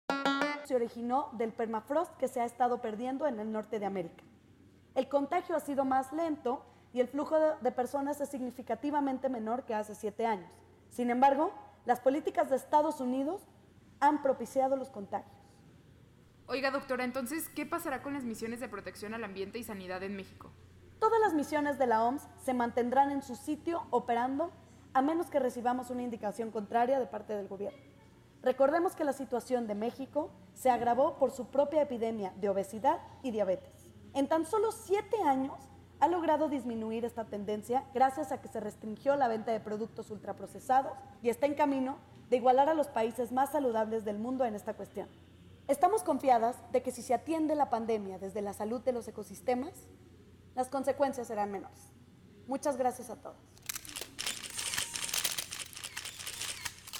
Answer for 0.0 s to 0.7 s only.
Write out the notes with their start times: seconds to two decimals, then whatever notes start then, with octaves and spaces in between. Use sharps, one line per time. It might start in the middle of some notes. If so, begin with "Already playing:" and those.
0.10 C#4
0.25 C#4
0.41 D4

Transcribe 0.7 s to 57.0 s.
se originó del permafrost que se ha estado perdiendo en el norte de América. El contagio ha sido más lento y el flujo de personas es significativamente menor que hace siete años. Sin embargo, las políticas de Estados Unidos han propiciado los contagios. Oiga, doctora, entonces, ¿qué pasará con las misiones de protección al ambiente y sanidad en México? Todas las misiones de la OMS se mantendrán en su sitio operando a menos que recibamos una indicación contraria de parte del gobierno. Recordemos que la situación de México se agravó por su propia epidemia de obesidad y diabetes. En tan solo siete años ha logrado disminuir esta tendencia gracias a que se restringió la venta de productos ultraprocesados y está en camino de igualar a los países más saludables del mundo en esta cuestión. Estamos confiadas de que si se atiende la pandemia desde la salud de los ecosistemas, las consecuencias serán menores. Muchas gracias a todos.